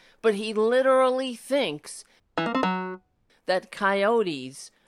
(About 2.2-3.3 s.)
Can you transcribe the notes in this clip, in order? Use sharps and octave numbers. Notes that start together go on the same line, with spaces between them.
E3
A#3
C4
F#3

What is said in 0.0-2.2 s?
But he literally thinks